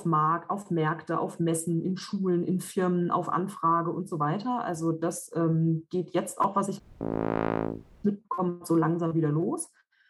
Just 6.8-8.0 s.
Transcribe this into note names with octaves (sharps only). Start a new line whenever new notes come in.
A1